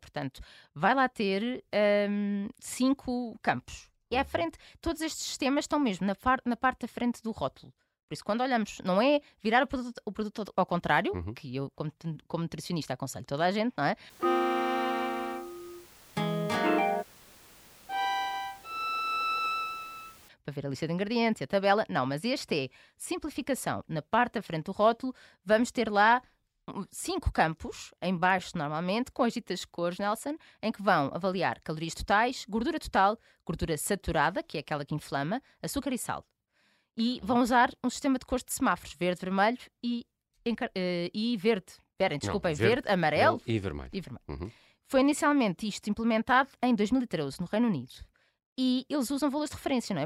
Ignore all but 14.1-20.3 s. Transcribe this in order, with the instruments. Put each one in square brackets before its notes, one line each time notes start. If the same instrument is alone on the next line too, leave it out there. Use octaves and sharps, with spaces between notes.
[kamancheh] A#3 C4 [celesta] F4 D#6
[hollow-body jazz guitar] E3 [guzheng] G#3
[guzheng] F#3 G#3 A#3
[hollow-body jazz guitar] D#4 F4 A4
G5
[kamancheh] G5 B5
E6